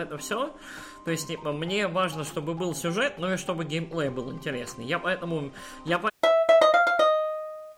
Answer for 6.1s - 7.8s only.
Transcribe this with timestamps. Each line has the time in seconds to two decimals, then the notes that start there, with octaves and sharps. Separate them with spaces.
6.23 E5
6.49 E5
6.61 D#5
6.74 F5
6.87 F5
6.99 D#5